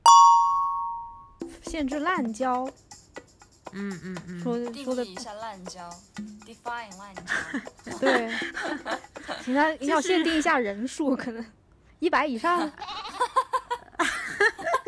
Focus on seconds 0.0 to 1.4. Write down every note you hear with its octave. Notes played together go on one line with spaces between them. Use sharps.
A#5 C#6